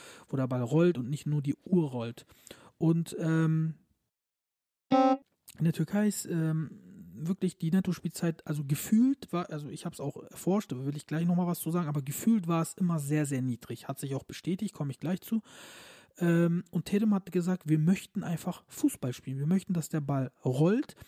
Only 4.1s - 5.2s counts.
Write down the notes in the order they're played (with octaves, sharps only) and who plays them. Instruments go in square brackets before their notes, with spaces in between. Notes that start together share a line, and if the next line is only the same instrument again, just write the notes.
[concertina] C4 [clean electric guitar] C#4